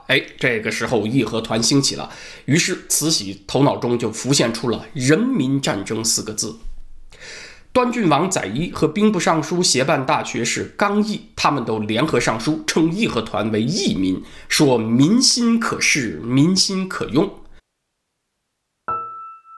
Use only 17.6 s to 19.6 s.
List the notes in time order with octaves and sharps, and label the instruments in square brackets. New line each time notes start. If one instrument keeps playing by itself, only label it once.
[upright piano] E6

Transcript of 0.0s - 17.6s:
哎，这个时候义和团兴起了，于是慈禧头脑中就浮现出了“人民战争”四个字。端郡王载漪和兵部尚书协办大学士刚毅，他们都联合上书，称义和团为义民，说民心可视，民心可用。